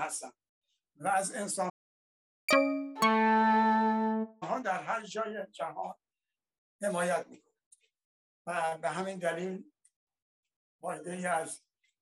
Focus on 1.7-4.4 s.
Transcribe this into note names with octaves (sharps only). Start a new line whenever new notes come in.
C#4 D#5 D7
A3 A4 C#6